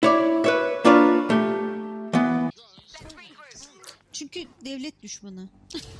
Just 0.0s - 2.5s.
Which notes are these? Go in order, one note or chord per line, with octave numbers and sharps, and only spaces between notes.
E4 C#5 D5
B4 C#5 E5
A#3 D4 F4 B4 C#5
A3 G4
E3 B3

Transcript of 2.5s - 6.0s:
Çünkü devlet düşmanı.